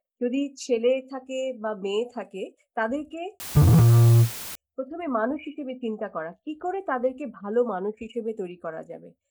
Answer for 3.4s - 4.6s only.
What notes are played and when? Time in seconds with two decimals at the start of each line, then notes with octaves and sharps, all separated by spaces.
3.56 D3
3.62 F2
3.67 A#2
3.73 E3
3.78 A#2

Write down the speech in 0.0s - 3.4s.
যদি ছেলে থাকে বা মেয়ে থাকে, তাদেরকে